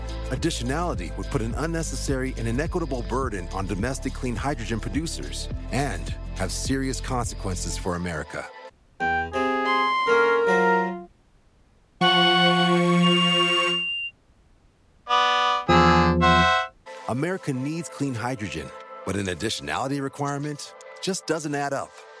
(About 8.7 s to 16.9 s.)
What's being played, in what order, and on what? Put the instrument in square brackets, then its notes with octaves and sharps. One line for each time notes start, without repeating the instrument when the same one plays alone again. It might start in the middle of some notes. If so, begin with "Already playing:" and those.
[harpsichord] E2 [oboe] G5
[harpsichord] C3 C4 [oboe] G#4
[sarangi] C6
[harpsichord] D3 A#3 [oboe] C#4 [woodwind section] A#4
[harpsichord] F#3 F#4 C5 [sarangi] F4 [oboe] A#5
[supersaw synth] F3 C#6 [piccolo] F#5
[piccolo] F7
[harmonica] B3 D5
[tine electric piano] E2 F3 [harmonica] D3 G#4 E6
[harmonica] C5 E5 F#5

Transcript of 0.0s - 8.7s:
Additionality would put an unnecessary and inequitable burden on domestic clean hydrogen producers and have serious consequences for America.